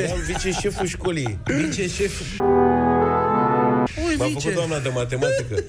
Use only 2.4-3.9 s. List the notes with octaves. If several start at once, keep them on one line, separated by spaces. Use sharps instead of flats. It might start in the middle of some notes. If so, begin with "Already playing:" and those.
Already playing: E2 B2 G#3 B3 G4
G#4
A4
C#2 B2 G#3 B3